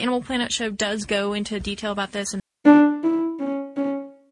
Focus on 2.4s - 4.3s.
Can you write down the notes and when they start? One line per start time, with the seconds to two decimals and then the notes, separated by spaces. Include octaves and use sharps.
2.65 D4
3.03 E4
3.39 C#4
3.77 C#4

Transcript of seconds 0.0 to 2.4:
Animal Planet show does go into detail about this in